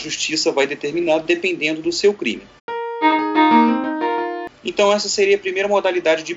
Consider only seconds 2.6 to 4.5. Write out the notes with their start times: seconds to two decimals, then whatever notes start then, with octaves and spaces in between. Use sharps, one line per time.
2.68 A#4
3.01 D#4 G#4
3.19 G#4
3.35 D#4 F4
3.51 A#3
3.68 C4
3.84 D#4
4.01 F4 A#4
4.18 F4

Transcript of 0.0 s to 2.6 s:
justiça vai determinar, dependendo do seu crime.